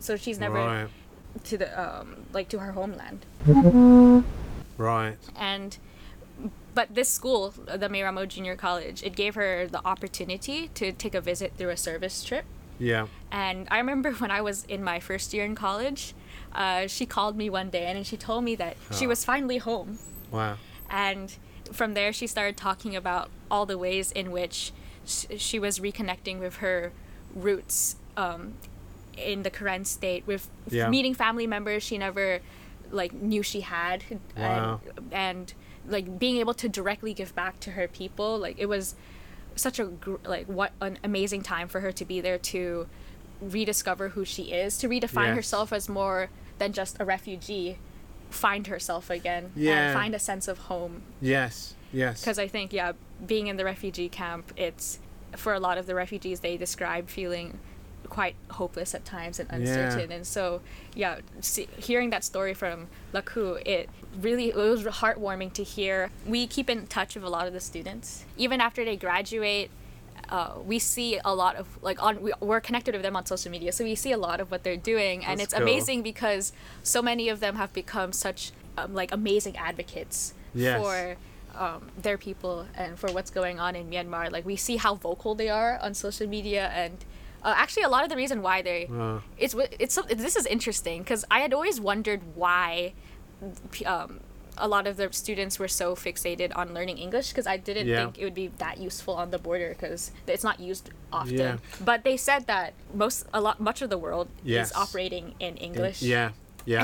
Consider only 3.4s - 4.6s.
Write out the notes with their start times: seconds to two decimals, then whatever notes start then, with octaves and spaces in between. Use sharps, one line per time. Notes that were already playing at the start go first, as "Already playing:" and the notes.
3.45 D3
3.53 C#4
3.62 F3
3.71 B3